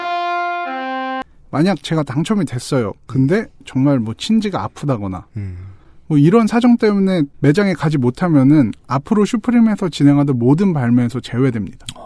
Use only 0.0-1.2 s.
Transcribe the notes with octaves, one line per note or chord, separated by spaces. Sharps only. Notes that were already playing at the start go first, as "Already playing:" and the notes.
Already playing: F4
C4